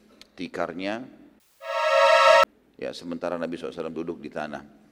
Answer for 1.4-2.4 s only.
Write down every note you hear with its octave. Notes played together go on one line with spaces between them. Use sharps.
C#5 D#5 E5 A#5 E6